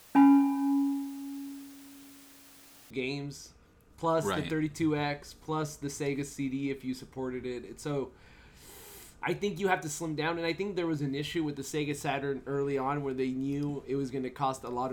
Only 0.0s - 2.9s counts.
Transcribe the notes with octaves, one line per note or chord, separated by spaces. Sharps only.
C#4 G#5 B5